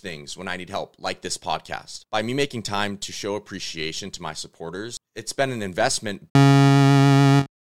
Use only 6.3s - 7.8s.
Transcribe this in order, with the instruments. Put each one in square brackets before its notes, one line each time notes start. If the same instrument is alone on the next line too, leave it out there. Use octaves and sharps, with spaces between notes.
[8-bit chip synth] C#3